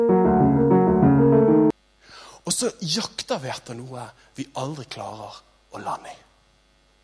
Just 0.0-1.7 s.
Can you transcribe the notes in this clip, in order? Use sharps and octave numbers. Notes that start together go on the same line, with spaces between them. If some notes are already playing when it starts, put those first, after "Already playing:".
Already playing: A#3
F#3
D2
C#3
A#3
F#3
D2
C#3
A#3
A3
D#3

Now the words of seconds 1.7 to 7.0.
Og så jakter vi etter noe vi aldri klarer å lande i.